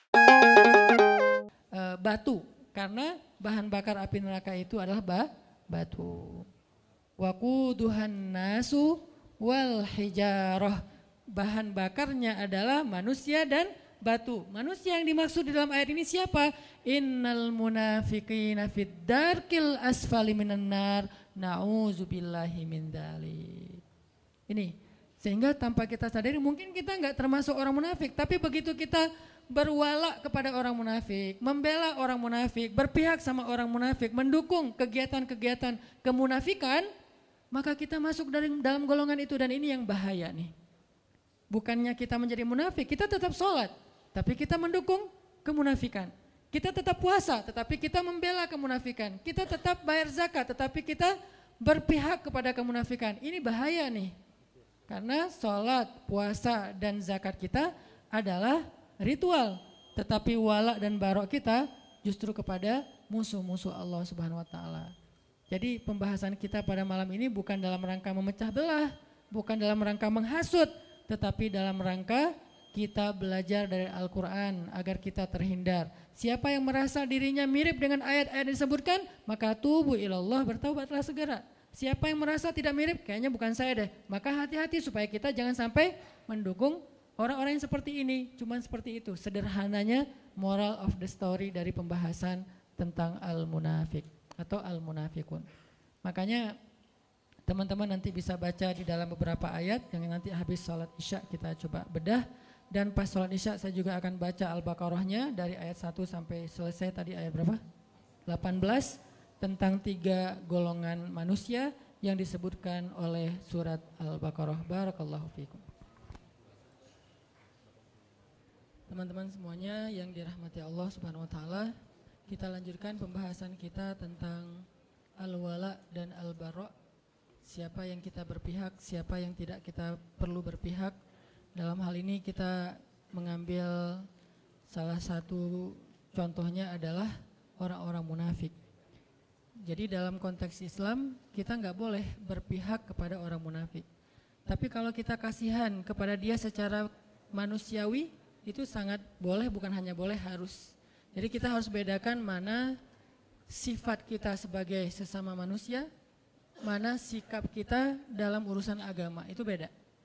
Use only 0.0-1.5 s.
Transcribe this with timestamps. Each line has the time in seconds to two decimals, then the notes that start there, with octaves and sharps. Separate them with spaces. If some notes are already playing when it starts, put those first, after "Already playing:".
0.14 A#3 G#5
0.28 C4
0.42 A#3
0.56 G#3
0.64 A#3
0.74 G#3
0.89 A#3 F5
0.98 G#3 G5
1.19 C5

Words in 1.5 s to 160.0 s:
e, batu. Karena bahan bakar api neraka itu adalah ba, batu. Wakuduhan nasu wal hijaroh. Bahan bakarnya adalah manusia dan batu. Manusia yang dimaksud di dalam ayat ini siapa? Innal munafiqina fid darkil asfali minan nar Na'udzubillahi min. Ini, sehingga tanpa kita sadari mungkin kita nggak termasuk orang munafik, tapi begitu kita berwala kepada orang munafik, membela orang munafik, berpihak sama orang munafik, mendukung kegiatan-kegiatan kemunafikan, maka kita masuk dari dalam golongan itu dan ini yang bahaya nih. Bukannya kita menjadi munafik, kita tetap sholat, tapi kita mendukung kemunafikan. Kita tetap puasa, tetapi kita membela kemunafikan. Kita tetap bayar zakat, tetapi kita berpihak kepada kemunafikan. Ini bahaya nih. Karena sholat, puasa, dan zakat kita adalah ritual. Tetapi wala dan barok kita justru kepada musuh-musuh Allah subhanahu wa ta'ala. Jadi pembahasan kita pada malam ini bukan dalam rangka memecah belah, bukan dalam rangka menghasut, tetapi dalam rangka kita belajar dari Al-Quran agar kita terhindar. Siapa yang merasa dirinya mirip dengan ayat-ayat disebutkan, maka tubuh ilallah bertaubatlah segera. Siapa yang merasa tidak mirip, kayaknya bukan saya deh. Maka hati-hati supaya kita jangan sampai mendukung orang-orang yang seperti ini. Cuman seperti itu, sederhananya moral of the story dari pembahasan tentang al-munafik atau al-munafikun. Makanya teman-teman nanti bisa baca di dalam beberapa ayat yang nanti habis sholat isya kita coba bedah dan pas sholat isya saya juga akan baca Al-Baqarahnya dari ayat 1 sampai selesai tadi ayat berapa? 18 tentang tiga golongan manusia yang disebutkan oleh surat Al-Baqarah. Barakallahu fiikum. Teman-teman semuanya yang dirahmati Allah Subhanahu wa taala, kita lanjutkan pembahasan kita tentang al-wala dan al-bara. Siapa yang kita berpihak, siapa yang tidak kita perlu berpihak dalam hal ini kita mengambil salah satu contohnya adalah orang-orang munafik. Jadi dalam konteks Islam kita nggak boleh berpihak kepada orang munafik. Tapi kalau kita kasihan kepada dia secara manusiawi itu sangat boleh bukan hanya boleh harus. Jadi kita harus bedakan mana sifat kita sebagai sesama manusia, mana sikap kita dalam urusan agama itu beda.